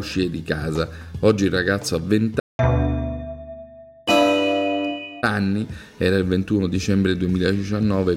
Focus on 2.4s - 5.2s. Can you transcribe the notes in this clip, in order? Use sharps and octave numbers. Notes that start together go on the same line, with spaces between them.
D2 B2 E5
G2 D4 E4 F5 D#7 F#7